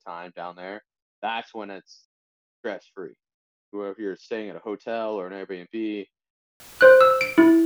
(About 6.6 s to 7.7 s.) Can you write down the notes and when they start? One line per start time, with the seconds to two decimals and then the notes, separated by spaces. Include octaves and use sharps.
6.81 C5 F#6
7.01 E6
7.21 D7
7.38 E4